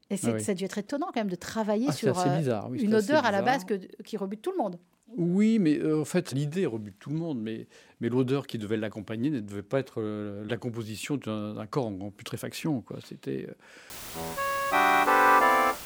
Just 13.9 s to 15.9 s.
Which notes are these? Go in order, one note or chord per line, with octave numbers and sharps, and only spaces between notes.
E2
C#5
G3 D4 F#4 E5 G5 D#6
B3 D4 G4 A4 B4 C5
B3 C4 E4 A4 D5 F5